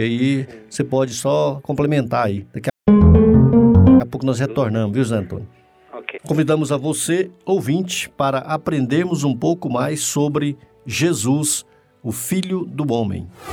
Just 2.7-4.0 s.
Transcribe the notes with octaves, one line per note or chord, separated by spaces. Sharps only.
G#3
E2
A3
C3
A#3
F#2
C4